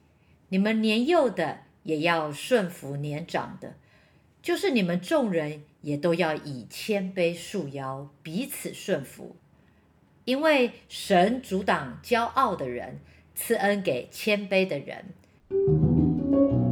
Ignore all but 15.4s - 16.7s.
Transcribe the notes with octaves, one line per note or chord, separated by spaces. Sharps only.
G4
D#2
E2
D#4
C#4
C#5
B1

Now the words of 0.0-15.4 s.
你们年幼的也要顺服年长的，就是你们众人也都要以谦卑束腰，彼此顺服。因为神阻挡骄傲的人，赐恩给谦卑的人。